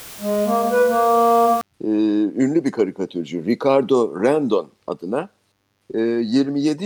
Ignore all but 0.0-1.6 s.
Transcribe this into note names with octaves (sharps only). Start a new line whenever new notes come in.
G#3
A#3
B4
A#3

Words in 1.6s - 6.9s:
e, ünlü bir karikatürcü Ricardo Randon adına e, 27